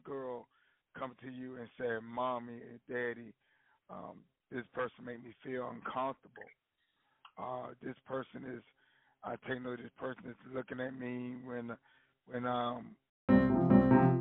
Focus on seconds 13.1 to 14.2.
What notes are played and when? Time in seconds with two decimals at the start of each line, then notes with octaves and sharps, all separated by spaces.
13.29 C2 C4
13.50 C3 F3
13.70 C2 C4
13.91 C3 F3